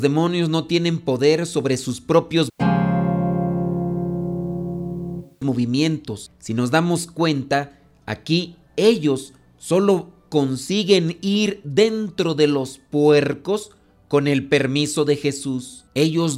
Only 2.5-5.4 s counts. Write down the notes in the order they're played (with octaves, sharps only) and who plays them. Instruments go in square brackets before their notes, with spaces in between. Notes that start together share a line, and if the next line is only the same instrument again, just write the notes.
[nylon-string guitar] D#2 C#3 F3 G3 G#3 G#5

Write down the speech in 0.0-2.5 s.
demonios no tienen poder sobre sus propios